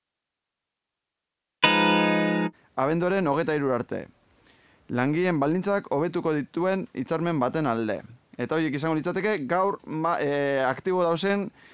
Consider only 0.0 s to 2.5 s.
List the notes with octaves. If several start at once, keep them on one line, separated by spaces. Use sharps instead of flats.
F3 G#3 D#4 B4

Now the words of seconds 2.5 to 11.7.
abenduaren hogeita irur arte. Langileen baldintzak hobetuko dituen hitzarmen baten alde. Eta horiek izango litzateke, gaur ma, e, aktibo dausen,